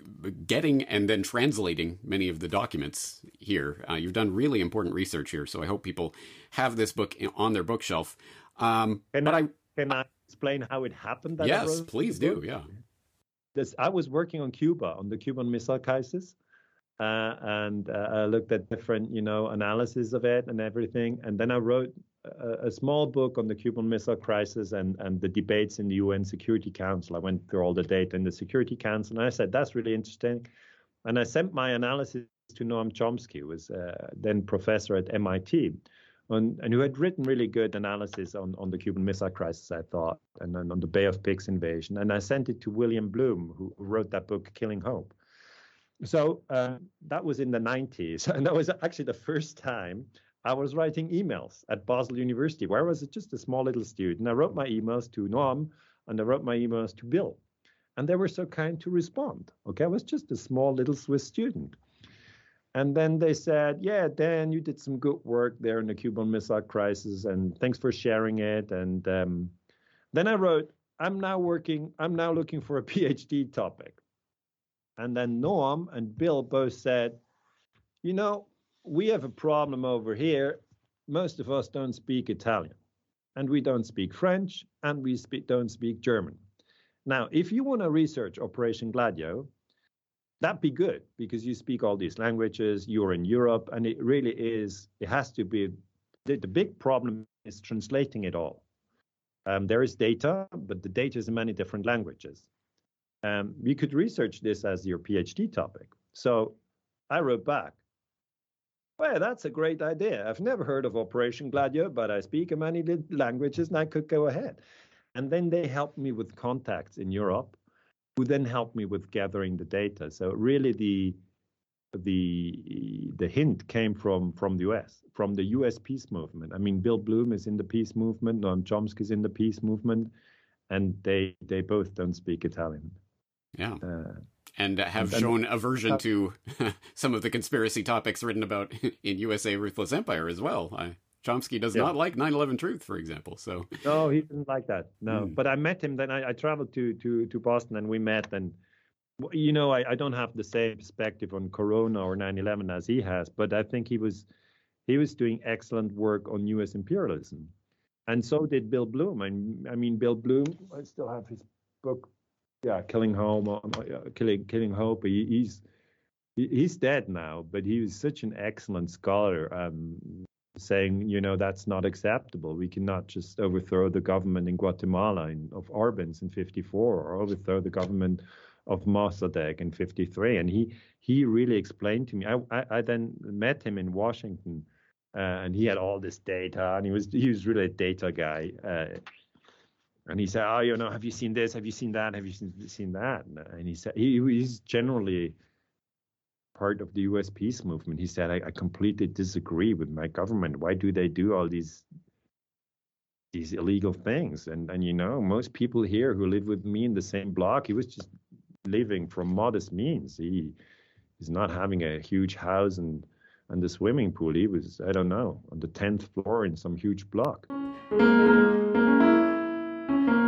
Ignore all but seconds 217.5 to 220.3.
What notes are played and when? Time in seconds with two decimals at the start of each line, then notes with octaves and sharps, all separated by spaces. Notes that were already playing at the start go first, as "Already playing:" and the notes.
Already playing: C#4
217.91 G#3
217.99 A#3
218.18 G#3
218.27 A#3
218.35 G#3
218.75 A#3
218.87 C#4
219.00 E4
219.89 C#4
220.07 A#3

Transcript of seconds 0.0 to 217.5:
getting and then translating many of the documents here. Uh, you've done really important research here, so I hope people have this book on their bookshelf. Um, can but I, I, can I explain how it happened? yes, please do. Yeah. This, I was working on Cuba on the Cuban Missile Crisis, uh, and uh, I looked at different, you know, analysis of it and everything. And then I wrote a, a, small book on the Cuban Missile Crisis and, and the debates in the UN Security Council. I went through all the data in the Security Council, and I said that's really interesting. And I sent my analysis to Noam Chomsky, who was uh, then professor at MIT, on, and who had written really good analysis on, on the Cuban Missile Crisis, I thought, and, and on the Bay of Pigs invasion. And I sent it to William Blum, who wrote that book, Killing Hope. So uh, that was in the 90s. And that was actually the first time I was writing emails at Basel University, where I was just a small little student. I wrote my emails to Noam and I wrote my emails to Bill. And they were so kind to respond. Okay, I was just a small little Swiss student. And then they said, Yeah, Dan, you did some good work there in the Cuban Missile Crisis, and thanks for sharing it. And um, then I wrote, I'm now working, I'm now looking for a PhD topic. And then Noam and Bill both said, you know, we have a problem over here. Most of us don't speak Italian, and we don't speak French, and we speak, don't speak German. Now, if you want to research Operation Gladio, that'd be good because you speak all these languages, you're in Europe, and it really is, it has to be, the, the big problem is translating it all. Um, there is data, but the data is in many different languages um, you could research this as your PhD topic. So I wrote back, well, that's a great idea. I've never heard of Operation Gladio, but I speak many languages and I could go ahead. And then they helped me with contacts in Europe, who then helped me with gathering the data. So really, the the the hint came from from the U.S. from the U.S. peace movement. I mean, Bill Blum is in the peace movement, Noam Chomsky is in the peace movement, and they they both don't speak Italian. Yeah. Uh, and have and, shown aversion uh, to some of the conspiracy topics written about in USA Ruthless Empire as well. I, Chomsky does yeah. not like 9/11 Truth, for example. So no, he didn't like that. No, mm. but I met him. Then I, I, traveled to to to Boston, and we met. And you know, I, I don't have the same perspective on Corona or 9/11 as he has, but I think he was he was doing excellent work on U.S. imperialism, and so did Bill Blum. I, I mean, Bill Blum. I still have his book. Yeah, Killing Home, uh, Killing Killing Hope. He, he's he's dead now, but he was such an excellent scholar. Um, saying, you know, that's not acceptable. We cannot just overthrow the government in Guatemala in, of Arbenz in 54 or overthrow the government of Mossadegh in 53. And he he really explained to me. I, I, I then met him in Washington, uh, and he had all this data, and he was he was really a data guy. Uh, and he said, "Oh, you know, have you seen this? Have you seen that? Have you seen, seen that?" And he said he, he's generally part of the U.S. peace movement. He said, I, I completely disagree with my government. Why do they do all these these illegal things? And and you know, most people here who live with me in the same block, he was just living from modest means. He he's not having a huge house and and the swimming pool. He was, I don't know, on the tenth floor in some huge block.